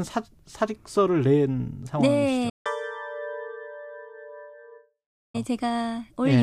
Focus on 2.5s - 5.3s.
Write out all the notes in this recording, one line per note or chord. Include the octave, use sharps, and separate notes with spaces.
A4 A#4 D5 B5 G6 A6